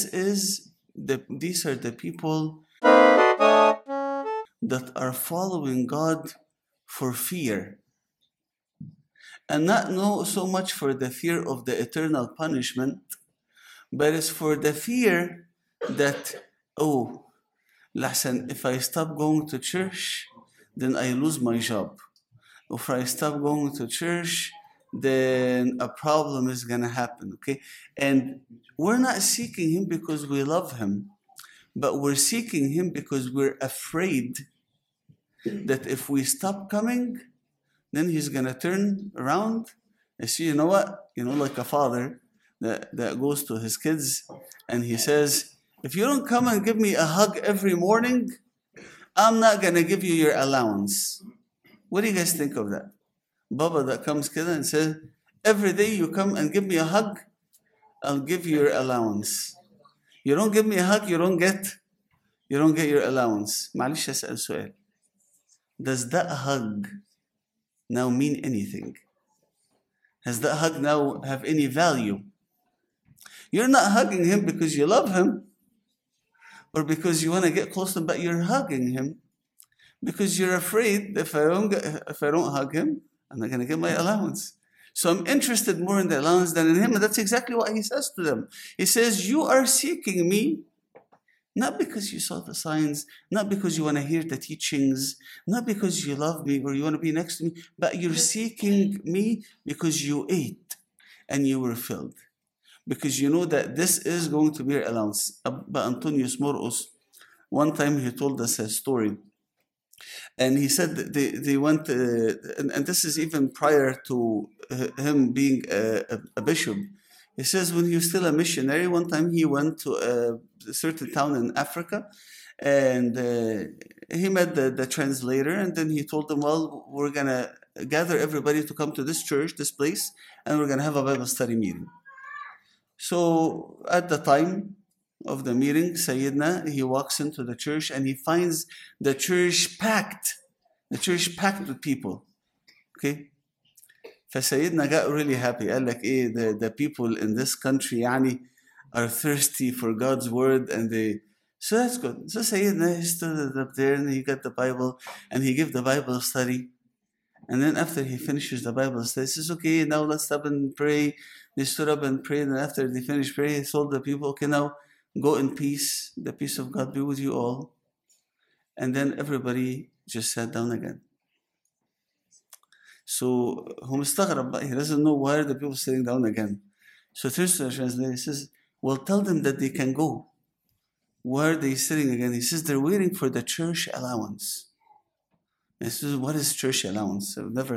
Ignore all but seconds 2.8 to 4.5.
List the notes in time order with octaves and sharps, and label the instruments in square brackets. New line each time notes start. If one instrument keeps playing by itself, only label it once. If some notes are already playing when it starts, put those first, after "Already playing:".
[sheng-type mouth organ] A#3 C4 D#4 B4 F5 B5
F#4 A4 B4 D5 D#5 C6
A3 D4 C#5 D#5 G#5 D#6
C#4
A4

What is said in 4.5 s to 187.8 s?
that are following God for fear. And not no, so much for the fear of the eternal punishment, but it's for the fear that, oh, listen, if I stop going to church, then I lose my job. If I stop going to church, then a problem is going to happen, okay? And we're not seeking Him because we love Him but we're seeking Him because we're afraid that if we stop coming, then He's going to turn around and see, you know what? You know, like a father that, that goes to his kids and he says, If you don't come and give me a hug every morning, I'm not going to give you your allowance. What do you guys think of that? Baba that comes kidda and says, Every day you come and give me a hug, I'll give you your allowance. You don't give me a hug, you don't get, you don't get your allowance. معلش أسأل سؤال. Does that hug now mean anything? Has that hug now have any value? You're not hugging him because you love him or because you want to get close to him, but you're hugging him because you're afraid if I don't get, if I don't hug him, I'm not going to get my allowance. So I'm interested more in the allowance than in him, and that's exactly what he says to them. He says, "You are seeking me." Not because you saw the signs, not because you want to hear the teachings, not because you love me or you want to be next to me, but you're seeking me because you ate and you were filled. Because you know that this is going to be your allowance. But Antonius Markos, one time he told us a story. And he said they, they went, uh, and, and this is even prior to uh, him being a, a, a bishop. He says when he was still a missionary, one time he went to a certain town in Africa and uh, he met the, the translator and then he told them, well, we're to gather everybody to come to this church, this place, and we're to have a Bible study meeting. So at the time of the meeting, Sayyidina, he walks into the church and he finds the church packed, the church packed with people. Okay? فسيدنا got really happy قال لك ايه the, the people in this country يعني are thirsty for God's word and they so that's good so سيدنا he stood up there and he got the Bible and he gave the Bible study and then after he finishes the Bible study he says okay now let's stop and pray they stood up and prayed and after they finished praying he told the people okay now go in peace the peace of God be with you all and then everybody just sat down again so هو مستغرب بقى he doesn't know why are the people sitting down again. So turns to the translator he says, well tell them that they can go. Why are they sitting again? He says they're waiting for the church allowance. He says, what is church allowance? I've never